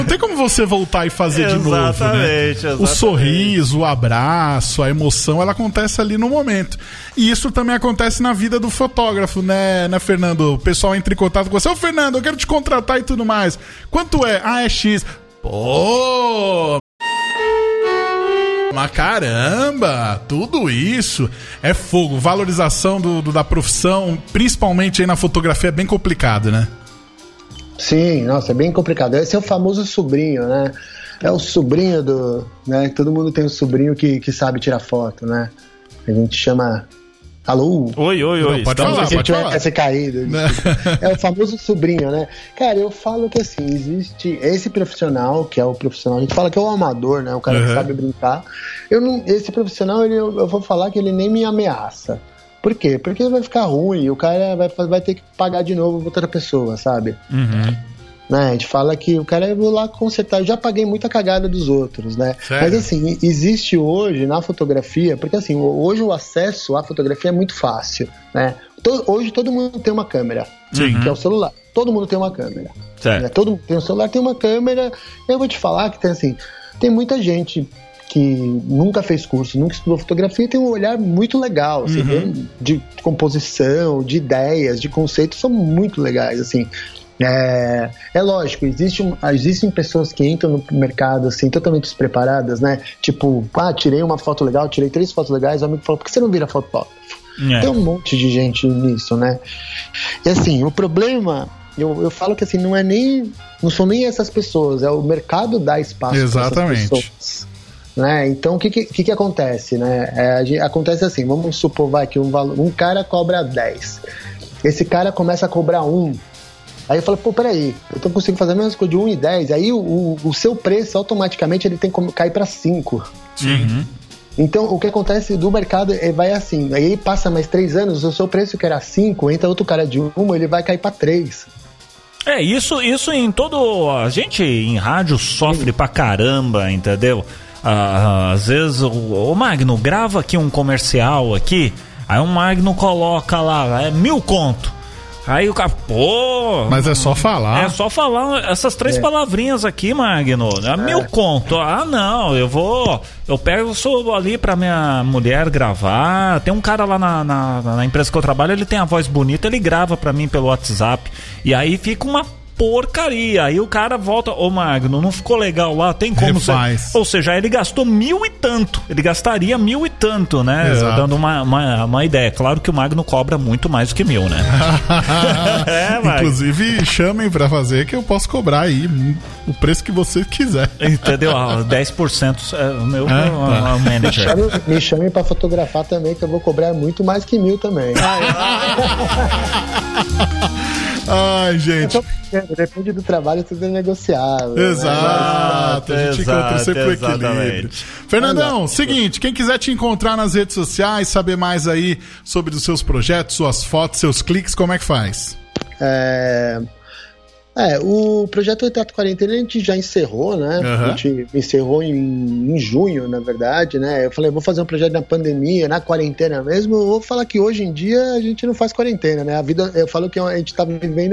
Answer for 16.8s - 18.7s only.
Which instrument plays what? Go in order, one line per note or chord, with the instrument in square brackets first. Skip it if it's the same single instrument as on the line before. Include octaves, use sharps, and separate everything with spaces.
[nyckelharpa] A#5
A4
F#4
G4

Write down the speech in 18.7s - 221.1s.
mas caramba, tudo isso é fogo. Valorização do, do- da profissão, principalmente aí na fotografia, é bem complicado, né? Sim, nossa, é bem complicado. Esse é o famoso sobrinho, né? É o sobrinho do. Né? Todo mundo tem um sobrinho que, que sabe tirar foto, né? A gente chama. Alô? Oi, oi, oi. Não, pode estamos falar, se pode tivesse caído. desculpa. é o famoso sobrinho, né? Cara, eu falo que assim, existe esse profissional, que é o profissional, a gente fala que é o amador, né? O cara Uhum. que sabe brincar. Eu não, esse profissional, ele, eu, eu vou falar que ele nem me ameaça. Por quê? Porque vai ficar ruim, o cara vai, vai ter que pagar de novo outra pessoa, sabe? Uhum. Né? A gente fala que o cara eu vou lá consertar. Eu já paguei muita cagada dos outros, né? Sério? Mas assim, existe hoje na fotografia, porque assim, hoje o acesso à fotografia é muito fácil, né? Hoje todo mundo tem uma câmera, Sim. que é o celular. Todo mundo tem uma câmera. Certo. né? Todo mundo tem um celular, tem uma câmera. Eu vou te falar que tem assim, tem muita gente que nunca fez curso, nunca estudou fotografia, e tem um olhar muito legal, assim, Uhum. de composição, de ideias, de conceitos, são muito legais, assim. É, é lógico, existe um- existem pessoas que entram no mercado assim totalmente despreparadas, né? Tipo, ah, tirei uma foto legal, tirei três fotos legais, o amigo falou, por que você não vira fotógrafo? É. Tem um monte de gente nisso, né? E assim, o problema, eu, eu falo que assim, não é nem. Não são nem essas pessoas, é o mercado dar espaço pra essas Exatamente. pessoas. Né? Então o que, que, que acontece? Né? É, acontece assim, vamos supor vai, que um, um cara cobra 10. Esse cara começa a cobrar 1. Aí eu falo, pô, peraí, eu tô conseguindo fazer a mesma coisa de 1 e 10. Aí o, o, seu preço automaticamente ele tem que cair para 5. Sim. Então, o que acontece do mercado é, vai assim, aí passa mais três anos, o seu preço que era 5, entra outro cara de uma, ele vai cair pra 3. É, isso, isso em todo. A gente em rádio sofre pra caramba, entendeu? Ah, às vezes o, o Magno grava aqui um comercial aqui, aí o Magno coloca lá, é mil conto. Aí o cara, pô. Mas é só falar. É só falar essas três palavrinhas aqui, Magno. É mil conto. Ah, não, eu vou. Eu pego sou ali pra minha mulher gravar. Tem um cara lá na, na, na empresa que eu trabalho, ele tem a voz bonita, ele grava pra mim pelo WhatsApp. E aí fica uma porcaria. Aí o cara volta, ô Magno, não ficou legal lá? Tem como. Refaz. Ou seja, ele gastou mil e tanto. Ele gastaria mil e tanto, né? Exato. Dando uma, uma, uma ideia. Claro que o Magno cobra muito mais do que mil, né? É. Inclusive, chamem pra fazer que eu posso cobrar aí o preço que você quiser. Entendeu? Ah, 10% é o meu É, é, tá. o manager. Chame- Me chamem pra fotografar também, que eu vou cobrar muito mais que mil também. Ai, gente. Depende do trabalho, tudo é negociável. né? Exato, a gente Exato, encontra sempre o equilíbrio. Fernandão, seguinte, quem quiser te encontrar nas redes sociais, saber mais aí sobre os seus projetos, suas fotos, seus cliques, como é que faz? É, é, o projeto Retrato Quarentena a gente já encerrou, né? Aham. A gente encerrou em, em junho, na verdade, né? Eu falei, vou fazer um projeto na pandemia, na quarentena mesmo. Eu vou falar que hoje em dia a gente não faz quarentena, né? A vida, eu falo que a gente tá vivendo